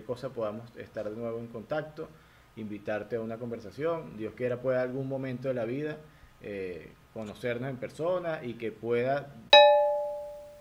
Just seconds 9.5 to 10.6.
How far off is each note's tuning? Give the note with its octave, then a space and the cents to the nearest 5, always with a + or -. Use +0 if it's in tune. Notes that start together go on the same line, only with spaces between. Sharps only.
D5 +0 G#5 +20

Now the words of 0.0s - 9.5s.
cosa podamos estar de nuevo en contacto invitarte a una conversación. Dios quiera pueda algún momento de la vida eh, conocernos en persona y que pueda